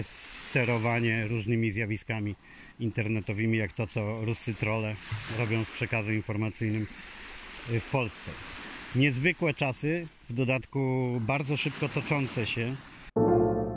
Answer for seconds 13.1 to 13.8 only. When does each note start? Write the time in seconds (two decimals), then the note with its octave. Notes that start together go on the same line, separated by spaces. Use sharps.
13.16 B1 A2 F3 A3 A4
13.28 F4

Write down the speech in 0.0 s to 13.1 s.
sterowanie różnymi zjawiskami internetowymi, jak to, co ruscy trole robią z przekazem informacyjnym w Polsce. Niezwykłe czasy, w dodatku bardzo szybko toczące się.